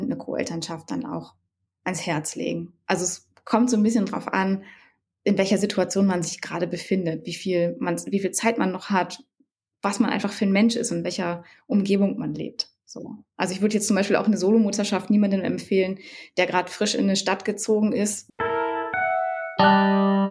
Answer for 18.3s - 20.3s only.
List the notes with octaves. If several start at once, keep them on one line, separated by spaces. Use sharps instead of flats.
E4 A4 A#4
E5 F#5
G3 G4 D5 D#5 A5 F#6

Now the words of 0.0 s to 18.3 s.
eine Co-Elternschaft dann auch ans Herz legen. Also es kommt so ein bisschen drauf an, in welcher Situation man sich gerade befindet, wie viel man, wie viel Zeit man noch hat, was man einfach für ein Mensch ist und in welcher Umgebung man lebt. So. Also ich würde jetzt zum Beispiel auch eine Solomutterschaft niemandem empfehlen, der gerade frisch in eine Stadt gezogen ist,